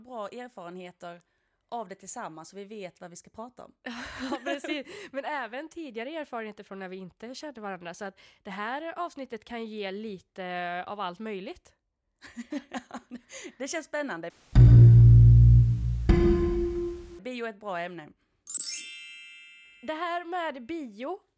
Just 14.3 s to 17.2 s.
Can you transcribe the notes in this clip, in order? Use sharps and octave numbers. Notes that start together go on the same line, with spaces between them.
A#1
F4